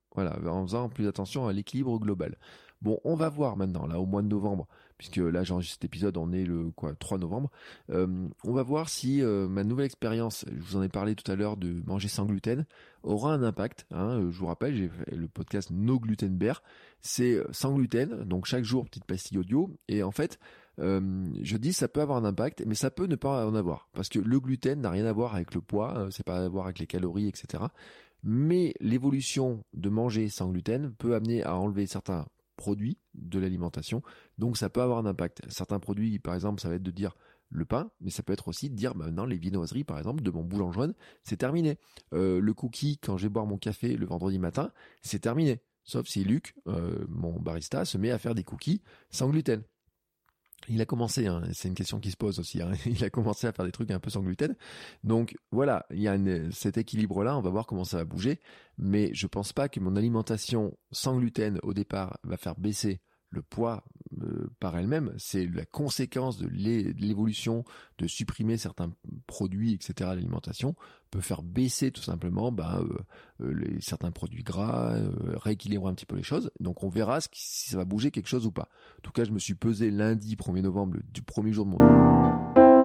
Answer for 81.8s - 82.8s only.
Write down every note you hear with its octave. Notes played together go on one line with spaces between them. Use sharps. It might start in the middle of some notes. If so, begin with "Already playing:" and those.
Already playing: E2 C3 E3 A#3 D4
C4 E4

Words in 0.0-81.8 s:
Voilà, en faisant plus attention à l'équilibre global. Bon, on va voir maintenant, là, au mois de novembre, puisque là, j'enregistre cet épisode, on est le quoi 3 novembre. Euh, on va voir si euh, ma nouvelle expérience, je vous en ai parlé tout à l'heure de manger sans gluten, aura un impact. Hein. Euh, je vous rappelle, j'ai fait le podcast No Gluten Bear, c'est sans gluten, donc chaque jour petite pastille audio. Et en fait, je dis ça peut avoir un impact, mais ça peut ne pas en avoir, parce que le gluten n'a rien à voir avec le poids, c'est pas à voir avec les calories, etc. Mais l'évolution de manger sans gluten peut amener à enlever certains produits de l'alimentation. Donc ça peut avoir un impact. Certains produits, par exemple, ça va être de dire le pain, mais ça peut être aussi de dire bah, maintenant les viennoiseries, par exemple, de mon boulangerie, c'est terminé. Euh, le cookie, quand je vais boire mon café le vendredi matin, c'est terminé. Sauf si Luc, euh, mon barista, se met à faire des cookies sans gluten il a commencé, hein, c'est une question qui se pose aussi, hein, il a commencé à faire des trucs un peu sans gluten. Donc voilà, il y a cet équilibre-là, on va voir comment ça va bouger. Mais je pense pas que mon alimentation sans gluten au départ va faire baisser le poids euh, par elle-même, c'est la conséquence de l'évolution de supprimer certains produits, etc. l'alimentation peut faire baisser tout simplement bah, euh, euh, certains produits gras, rééquilibrer un petit peu les choses. Donc on verra si ça va bouger quelque chose ou pas. En tout cas, je me suis pesé lundi 1er novembre, du premier jour de mon